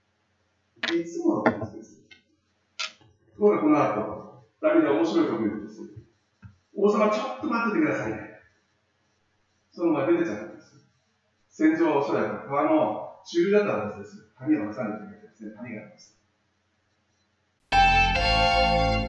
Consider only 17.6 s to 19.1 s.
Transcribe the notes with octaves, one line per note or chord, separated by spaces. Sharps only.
F1 A4 G5
A1 C5 F5 A5 C#6
A1